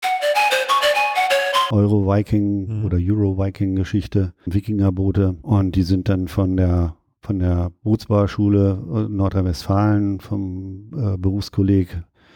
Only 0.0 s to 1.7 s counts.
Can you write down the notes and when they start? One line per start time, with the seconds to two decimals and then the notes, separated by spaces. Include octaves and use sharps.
0.03 F#5
0.21 D5
0.35 G#5
0.51 C5
0.69 C#6
0.82 D5
0.95 G#5
1.15 F#5
1.30 C#5
1.54 C6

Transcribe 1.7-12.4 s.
Euro-Viking mhm. oder Euro-Viking-Geschichte, Wikingerboote. Und die sind dann von der von der Bootsbauschule Nordrhein-Westfalen, vom äh, Berufskolleg